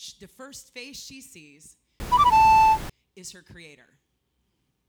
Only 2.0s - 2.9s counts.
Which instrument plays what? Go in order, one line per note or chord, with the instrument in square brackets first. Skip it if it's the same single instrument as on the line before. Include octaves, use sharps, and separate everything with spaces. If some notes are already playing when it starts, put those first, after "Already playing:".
[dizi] B5
D6
B5
A5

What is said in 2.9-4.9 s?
is her creator.